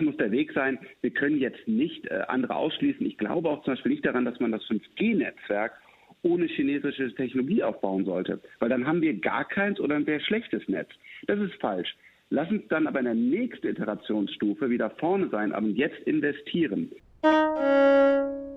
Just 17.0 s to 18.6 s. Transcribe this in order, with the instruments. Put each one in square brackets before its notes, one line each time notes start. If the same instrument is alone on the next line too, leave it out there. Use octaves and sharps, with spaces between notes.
[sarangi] D#4
C#4